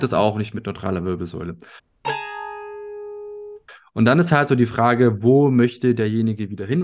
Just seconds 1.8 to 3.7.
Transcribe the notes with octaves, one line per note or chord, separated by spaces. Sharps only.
G#4 A#4 A5 A#5